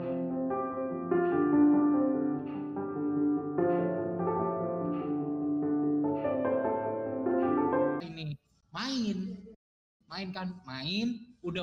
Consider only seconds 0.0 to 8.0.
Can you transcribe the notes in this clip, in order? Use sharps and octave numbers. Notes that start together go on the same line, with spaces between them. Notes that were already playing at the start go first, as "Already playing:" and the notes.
Already playing: C3 F3
C4
C4
C4 G4
C4
F3
G3 F4
D3 G4
D3 D4
G3 D4
C4
D3
D3
G3
G3
D3
D3
D3
F3 F4
A2
F3
F3 G4
A4
A2 G4
F3
D3
D3
D3
D3
D3
D3
A2 A4
C4 D5
A2 C5
A2 A4
A2
C4
C4 F4
D3 G4
A4
D3
C5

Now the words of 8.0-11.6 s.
ini main main kan main udah